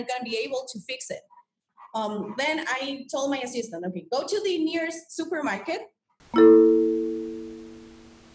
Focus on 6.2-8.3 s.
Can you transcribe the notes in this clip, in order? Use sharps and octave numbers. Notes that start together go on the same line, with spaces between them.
A#3 E4 A4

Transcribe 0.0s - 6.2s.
not going to be able to fix it. Um, then I told my assistant, okay, go to the nearest supermarket,